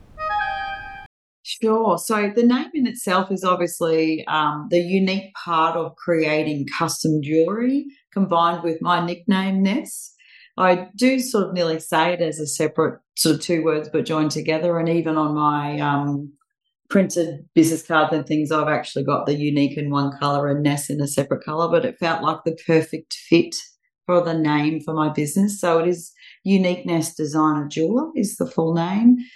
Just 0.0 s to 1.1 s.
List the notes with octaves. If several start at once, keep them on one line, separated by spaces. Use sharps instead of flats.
D#5
G#5
G5